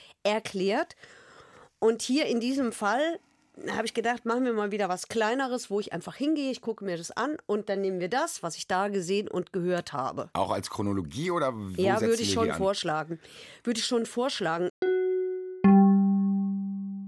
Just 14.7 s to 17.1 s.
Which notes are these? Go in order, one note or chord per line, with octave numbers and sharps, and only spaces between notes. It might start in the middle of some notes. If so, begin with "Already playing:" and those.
F#4
G3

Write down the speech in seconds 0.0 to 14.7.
erklärt. Und hier in diesem Fall habe ich gedacht, machen wir mal wieder was Kleineres, wo ich einfach hingehe, ich gucke mir das an und dann nehmen wir das, was ich da gesehen und gehört habe. Auch als Chronologie oder wo Ja, würde ich schon vorschlagen. Würde ich schon vorschlagen.